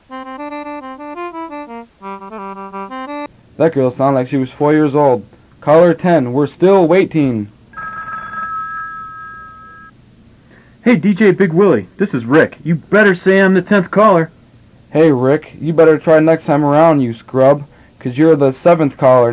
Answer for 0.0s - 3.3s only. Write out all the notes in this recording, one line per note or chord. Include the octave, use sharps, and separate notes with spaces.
C4
C4
D4
D4
D4
C4
D4
F4
E4
D4
A#3
G3
G3
A3
G3
G3
G3
C4
D4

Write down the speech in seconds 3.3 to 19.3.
That girl sounded like she was four years old. Caller 10, we're still waiting. Hey, DJ Big Willie, this is Rick. You better say I'm the 10th caller. Hey, Rick, you better try next time around, you scrub, 'cause you're the seventh caller.